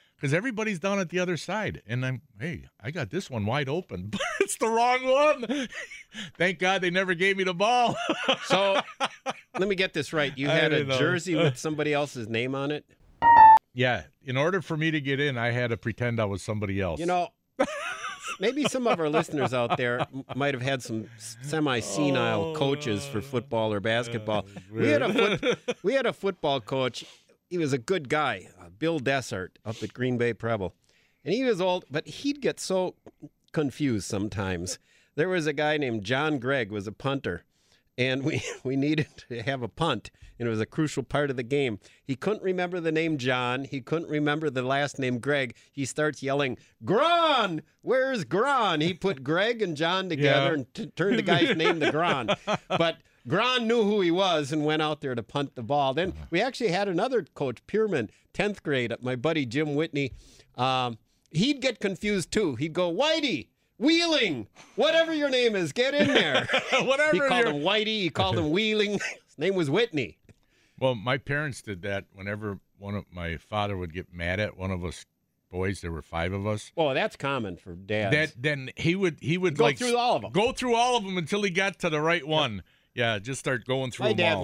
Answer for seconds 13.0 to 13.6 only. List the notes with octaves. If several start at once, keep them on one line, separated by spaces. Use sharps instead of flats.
A#5
A5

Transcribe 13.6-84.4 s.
yeah, in order for me to get in, I had to pretend I was somebody else. You know, maybe some of our listeners out there might have had some semi-senile Oh. coaches for football or basketball. We had a foot, we had a football coach. He was a good guy, uh, Bill Dessart, up at Green Bay Preble, and he was old, but he'd get so confused sometimes. There was a guy named John Gregg was a punter, and we we needed to have a punt, and it was a crucial part of the game. He couldn't remember the name John. He couldn't remember the last name Greg. He starts yelling, "Gron, where's Gron?" He put Greg and John together Yeah. and t- turned the guy's name to Gron, but. Gron knew who he was and went out there to punt the ball. Then we actually had another coach, Pierman, 10th grade, my buddy Jim Whitney. Um, he'd get confused too. He'd go, Whitey, Wheeling, whatever your name is, get in there. Whatever He called your- him Whitey. He called him Wheeling. His name was Whitney. Well, my parents did that whenever one of my father would get mad at one of us boys. There were five of us. Oh, that's common for dads. That then he would he would Go like through all of 'em. Go through all of them until he got to the right one. Yeah, just start going through My them dad all.